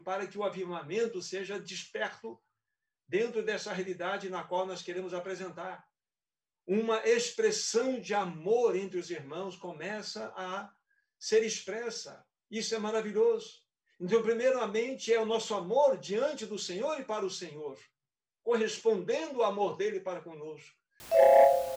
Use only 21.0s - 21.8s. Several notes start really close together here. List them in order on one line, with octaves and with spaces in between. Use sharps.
E5 C#5 C5 G#5 F5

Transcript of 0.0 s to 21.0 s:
para que o avivamento seja desperto dentro dessa realidade na qual nós queremos apresentar. Uma expressão de amor entre os irmãos começa a ser expressa. Isso é maravilhoso. Então, primeiramente, é o nosso amor diante do Senhor e para o Senhor, correspondendo ao amor dele para conosco.